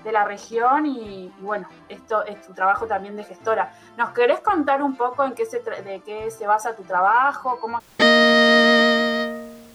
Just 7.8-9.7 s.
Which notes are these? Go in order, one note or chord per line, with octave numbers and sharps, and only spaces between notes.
A#3 D#5